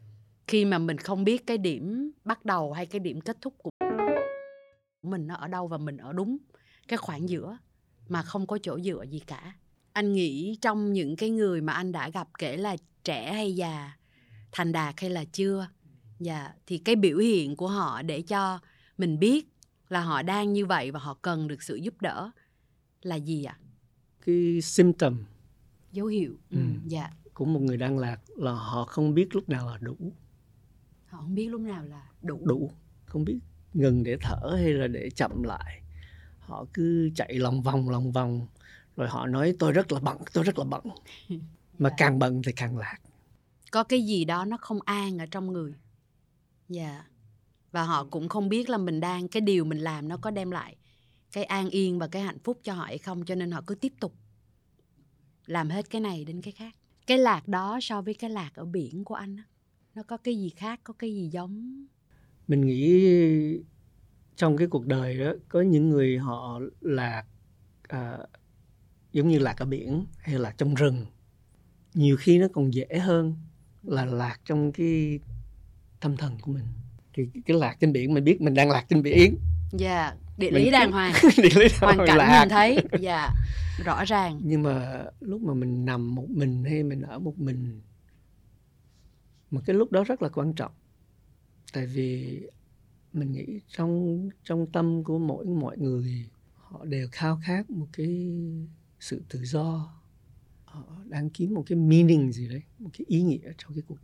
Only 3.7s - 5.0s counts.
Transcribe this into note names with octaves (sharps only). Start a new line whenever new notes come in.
F#4
A3
G#4
D4
C#5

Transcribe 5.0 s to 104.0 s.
mình nó ở đâu và mình ở đúng cái khoảng giữa mà không có chỗ dựa gì cả anh nghĩ trong những cái người mà anh đã gặp kể là trẻ hay già thành đạt hay là chưa dạ thì cái biểu hiện của họ để cho mình biết là họ đang như vậy và họ cần được sự giúp đỡ là gì ạ cái symptom dấu hiệu ừ. Ừ. dạ của một người đang lạc là họ không biết lúc nào là đủ họ không biết lúc nào là đủ. Đủ. Không biết ngừng để thở hay là để chậm lại. Họ cứ chạy lòng vòng lòng vòng. Rồi họ nói tôi rất là bận tôi rất là bận. Mà Dạ. càng bận thì càng lạc. Có cái gì đó nó không an ở trong người. Dạ. Và họ cũng không biết là mình đang cái điều mình làm nó có đem lại cái an yên và cái hạnh phúc cho họ hay không cho nên họ cứ tiếp tục làm hết cái này đến cái khác. Cái lạc đó so với cái lạc ở biển của anh á nó có cái gì khác có cái gì giống? Mình nghĩ trong cái cuộc đời đó có những người họ lạc à, giống như lạc ở biển hay là trong rừng. Nhiều khi nó còn dễ hơn là lạc trong cái tâm thần của mình. Thì cái lạc trên biển mình biết mình đang lạc trên biển. Dạ địa Mình lý cứ- đàng hoàng. Địa lý hoàn mình cảnh lạc. nhìn thấy dạ rõ ràng. Nhưng mà lúc mà mình nằm một mình hay mình ở một mình mà cái lúc đó rất là quan trọng. Tại vì mình nghĩ trong trong tâm của mỗi, mọi người, họ đều khao khát một cái sự tự do. Họ đang kiếm một cái meaning gì đấy, một cái ý nghĩa trong cái cuộc